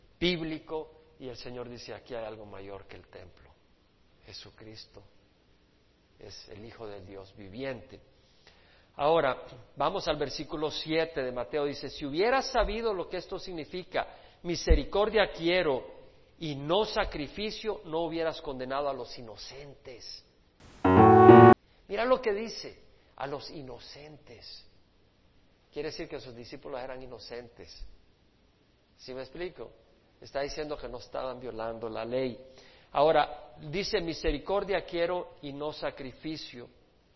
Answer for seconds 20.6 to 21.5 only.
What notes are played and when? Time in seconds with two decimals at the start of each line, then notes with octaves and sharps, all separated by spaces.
20.85 F#2
20.96 A2 F#4
21.28 A#2